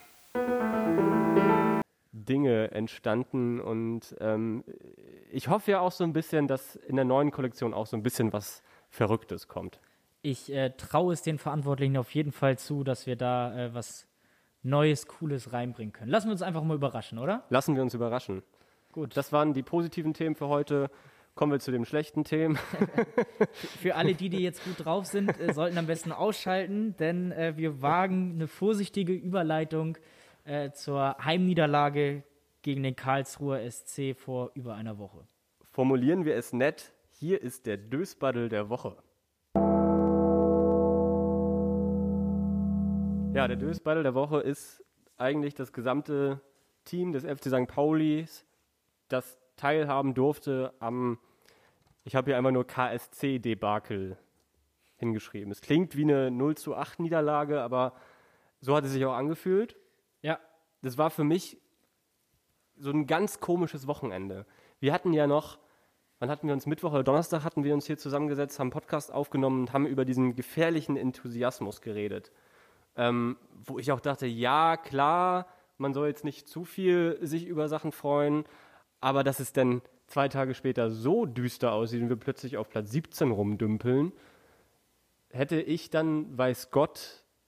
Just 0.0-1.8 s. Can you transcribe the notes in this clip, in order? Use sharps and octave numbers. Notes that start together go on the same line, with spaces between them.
B3
B3
A3
A3
E3
G3
A3
E3
G3
A4
A3